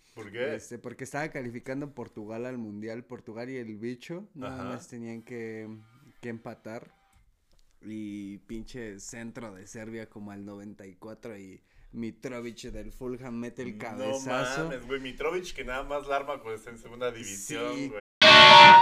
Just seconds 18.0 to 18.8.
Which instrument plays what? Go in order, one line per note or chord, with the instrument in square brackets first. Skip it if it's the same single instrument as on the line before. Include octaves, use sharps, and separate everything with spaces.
[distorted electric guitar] D4 F#4 [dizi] D#5
[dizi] A#5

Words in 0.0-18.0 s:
¿Por qué? Este, porque estaba calificando Portugal al Mundial, Portugal y el bicho, nada Ajá. más tenían que, que empatar. Y pinche centro de Serbia como al 94 y Mitrovic del Fulham mete el cabezazo. No mames, güey. Mitrovic que nada más la arma cuando está en segunda división, Sí, güey.